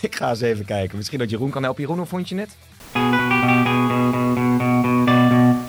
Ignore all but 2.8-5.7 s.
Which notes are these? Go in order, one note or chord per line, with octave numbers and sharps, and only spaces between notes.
B2 G#4
B4
B2
G4
B2
G4
B2 G#4
B2
B2
B2
B2
B2
B2 D5
B2